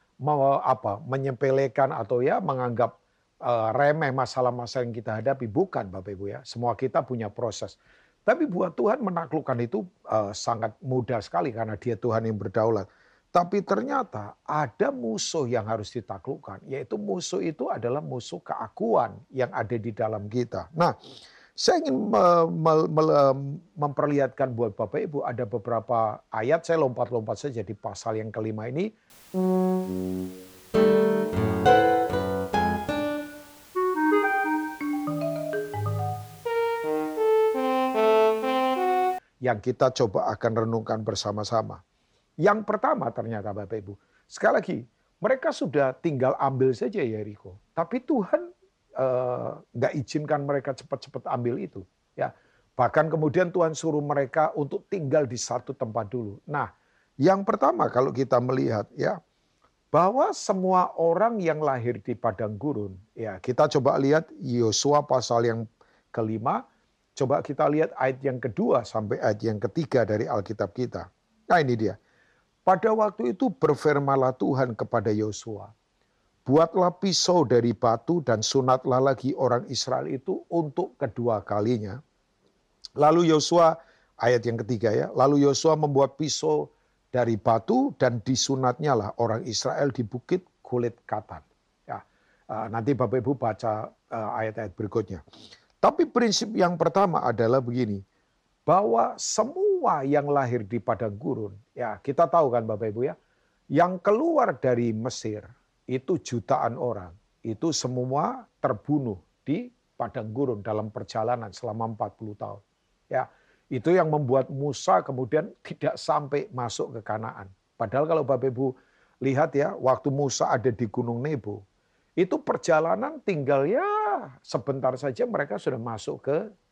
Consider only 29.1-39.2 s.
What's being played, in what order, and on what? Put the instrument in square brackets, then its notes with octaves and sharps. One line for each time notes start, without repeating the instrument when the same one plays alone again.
[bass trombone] F#3
F#2
[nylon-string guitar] D#3 G3 A3
F#2 A2
E4 A4 B4 C5 F#5
F#2 B4
F2 G#3 G#5
D4
[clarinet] F#4
D#4
G#4
G5
D#4
[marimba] D4
G5
D#3
E5
D#5
G#4
G#2
D#3
F#5
[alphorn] A#4
D#3
A4
C4
A3
C4
F#4